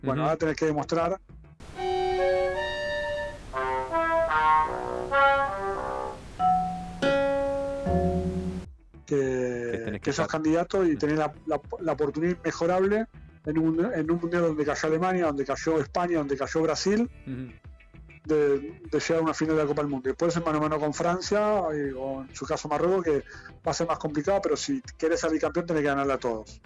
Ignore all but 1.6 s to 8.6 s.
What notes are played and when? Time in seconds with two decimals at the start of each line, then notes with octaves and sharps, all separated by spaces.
1.76 F#4 G5
2.18 C#5
2.55 D5 A#5
3.54 C3
3.91 E4
4.29 D#3
4.65 B1
5.12 C#4
5.46 G3
5.75 C2
6.39 F3 F#5 E6
7.02 C#4
7.86 E2 F3 F#3 F5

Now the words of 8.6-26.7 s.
que, que, que sos estar. candidato y tenés la, la- la oportunidad inmejorable en un, en un mundial donde cayó Alemania, donde cayó España, donde cayó Brasil, de, de llegar a una final de la Copa del Mundo. Y después en mano a mano con Francia, y- o en su caso Marruecos, que va a ser más complicado, pero si querés salir campeón tenés que ganarle a todos.